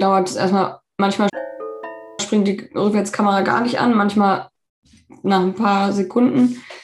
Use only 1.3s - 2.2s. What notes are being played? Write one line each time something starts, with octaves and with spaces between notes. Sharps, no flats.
D#4 E4 C5 C#5 E5 G#5
A4
E4 E5 B5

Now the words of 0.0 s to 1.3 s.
dauert es erstmal, manchmal